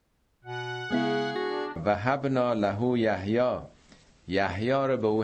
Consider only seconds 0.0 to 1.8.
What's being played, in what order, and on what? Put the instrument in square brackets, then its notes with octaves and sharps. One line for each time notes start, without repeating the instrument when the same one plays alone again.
[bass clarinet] B2 [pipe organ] F#5
[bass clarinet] C#3 [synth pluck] G#3 B3 E4 [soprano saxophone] G#4
[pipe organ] D4 [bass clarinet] F#4 [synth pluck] A#6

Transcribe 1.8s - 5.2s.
وهبنا لهو یحیی. یحیی رو به او